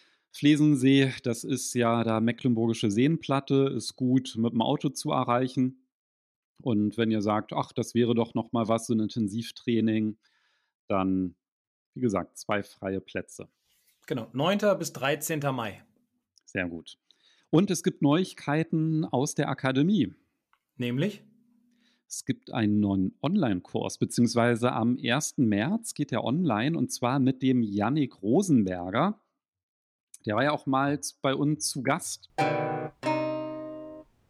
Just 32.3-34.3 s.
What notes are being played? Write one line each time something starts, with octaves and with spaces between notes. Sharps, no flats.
B2 D3 D#3 B4 G5
C3 D#4